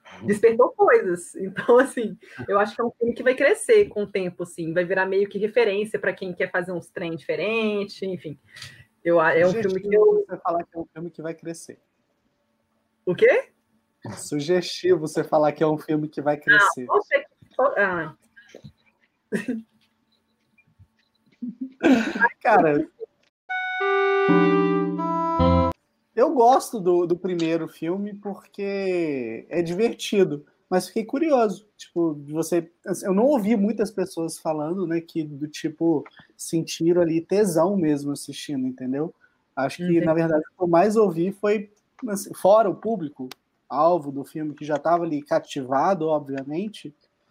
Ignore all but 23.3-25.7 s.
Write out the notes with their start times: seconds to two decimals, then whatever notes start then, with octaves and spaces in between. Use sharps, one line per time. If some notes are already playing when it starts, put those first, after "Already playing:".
23.50 F#5
23.81 G4
24.29 F3 D4 D#4
24.98 E4
25.39 F2 C4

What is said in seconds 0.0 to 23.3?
despertou coisas. Então, assim, eu acho que é um filme que vai crescer com o tempo, assim, vai virar meio que referência para quem quer fazer uns trem diferentes, enfim. Eu, é um filme que eu. Você falar que é um filme que vai crescer. O quê? Sugestivo você falar que é um filme que vai crescer. Não, você... ah. Cara,